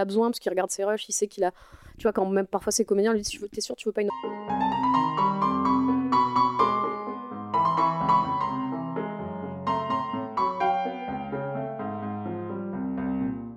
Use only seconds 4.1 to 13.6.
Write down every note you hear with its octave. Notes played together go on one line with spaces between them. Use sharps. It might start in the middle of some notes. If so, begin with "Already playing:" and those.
Already playing: A#5 C6
G#3
C2 G#5
A5
C3 A#5
B5
D#3 A#5 C6
G3 B5 C#6
F2 C6 D6
C3 B5 C#6
B3
B2 B5 C#6
B2 B5 C#6
G#3 C6 D6
G#3
B3
G#2
E3 B5
C6
E3 B5 C#6
C#2
B5 C#6
C#2
A#5 C6
C3
E3
G#3
F#2
C#3
A3 A#5 C6
A2 A#5 C6
A2
F#3 B5 C#6
F#3 F5 G5
B3
C#2
C#3
A3
G#2
G#2
F3
G3
C2
C2
A#2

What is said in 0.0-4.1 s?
a besoin, parce qu'il regarde ses rushs, il sait qu'il a. Tu vois, quand même parfois ses comédiens lui disent T'es sûr, tu veux pas une